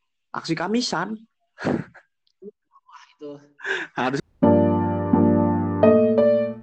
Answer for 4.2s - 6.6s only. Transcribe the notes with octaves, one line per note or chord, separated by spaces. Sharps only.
G2 F3 A#3 D5
G2 F3 A#3
A#2 A3 D#5
D5